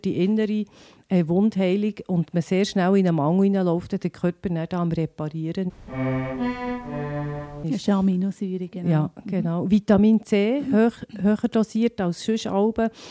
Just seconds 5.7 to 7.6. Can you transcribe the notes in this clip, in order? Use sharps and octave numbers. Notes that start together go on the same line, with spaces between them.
C3
B3
D3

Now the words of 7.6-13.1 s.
Das ist. ist Aminosäure, genau. Ja, genau. Vitamin C, hoch, höher dosiert als sonst Alben.